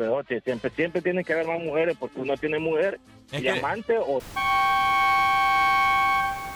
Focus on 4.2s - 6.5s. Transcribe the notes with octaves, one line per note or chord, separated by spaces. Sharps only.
G5 C#6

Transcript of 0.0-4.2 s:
eso sí, siempre siempre tiene que haber más mujeres porque uno tiene mujer Es y que- amante o